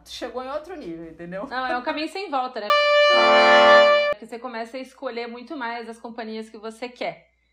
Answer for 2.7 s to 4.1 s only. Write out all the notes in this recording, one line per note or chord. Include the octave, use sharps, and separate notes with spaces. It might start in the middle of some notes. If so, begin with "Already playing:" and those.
Already playing: D5
A3 C4 F4